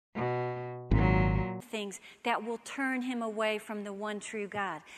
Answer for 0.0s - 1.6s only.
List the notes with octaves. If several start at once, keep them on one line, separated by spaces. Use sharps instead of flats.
B2
G#1 A#2 F#3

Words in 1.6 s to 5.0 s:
things that will turn him away from the one true God.